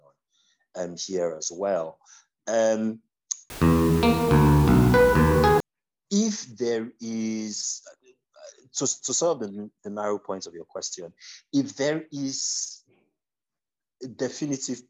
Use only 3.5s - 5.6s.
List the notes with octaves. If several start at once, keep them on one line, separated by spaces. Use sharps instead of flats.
E2
A#3
D2
B1
B4
D#2
G#4